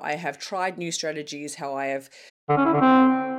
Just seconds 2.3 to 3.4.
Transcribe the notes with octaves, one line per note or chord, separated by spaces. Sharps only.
D3
C#4
E4
D3
C4